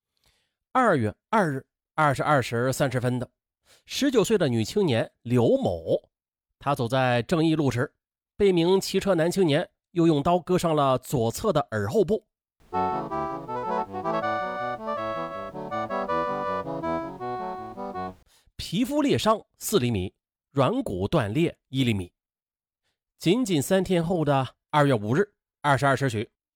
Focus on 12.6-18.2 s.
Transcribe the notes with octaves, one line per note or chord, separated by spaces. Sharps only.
F#2 F#4 A4
C#3 E3 A3
D2 E4 G4
C#3 E3
B2 A4
B4
A4
F#3 A3 B4
F#4 A4
G2
F#4
E3 A3 E4 G4
C#5 E5
A2 D5 F#5
F#3 B3
B2
A3
D5
A2 C#5 E5
E3 B3
G2
D3 F#3 A3
A2 D5 F#5
G3 B3 C#5 E5
E2 B4 D5
D3 G3 B3
F#2
C#3 E3
E2 E4
C#3 F#3
B2 F#4
F#3 A3
A2
G3 B3
F#2 F#4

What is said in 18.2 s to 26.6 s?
皮肤裂伤四厘米，软骨断裂一厘米。仅仅三天后的二月五日二十二时许，